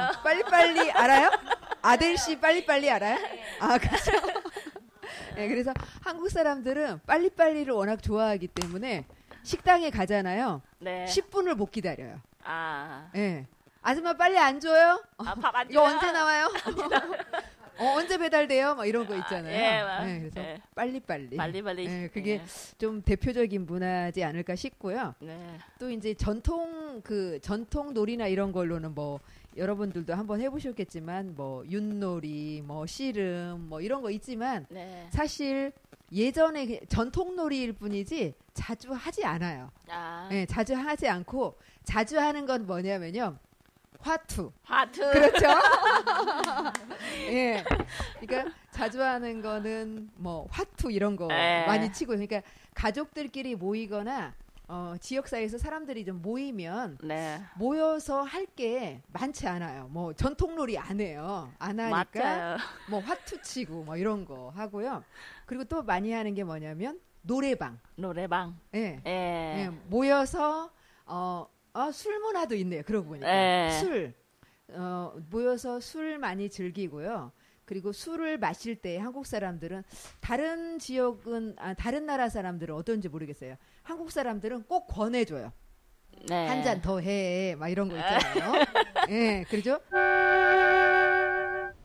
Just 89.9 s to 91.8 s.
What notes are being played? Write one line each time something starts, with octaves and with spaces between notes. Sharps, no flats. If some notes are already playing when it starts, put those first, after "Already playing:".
F#4 D5 G5 G6